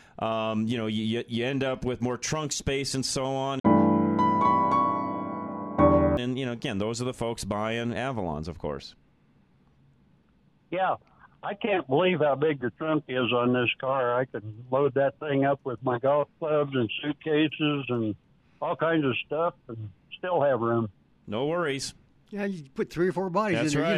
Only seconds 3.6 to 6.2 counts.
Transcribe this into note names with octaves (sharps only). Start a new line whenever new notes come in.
G2 E3 A3 B5
B5
C#6
B5
C#6
E2 D3 G3 C#6